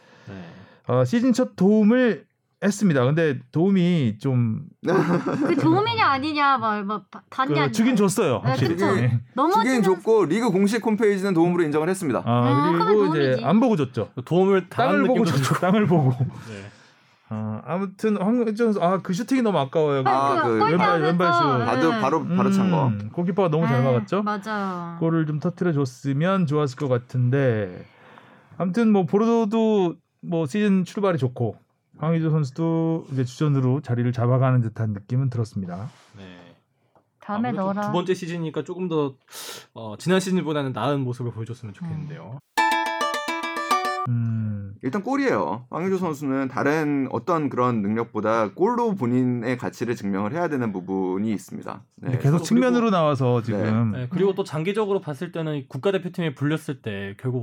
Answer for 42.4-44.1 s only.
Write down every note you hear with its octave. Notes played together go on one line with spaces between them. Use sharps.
E4 A5
E4
E4
D5
D5
E4
E4
D5
F#4 D6
D5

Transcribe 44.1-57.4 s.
음, 일단 골이에요. 황의조 선수는 다른 어떤 그런 능력보다 골로 본인의 가치를 증명을 해야 되는 부분이 있습니다. 네. 계속 측면으로 나와서 지금 네, 그리고 또 장기적으로 봤을 때는 이 국가대표팀에 불렸을 때 결국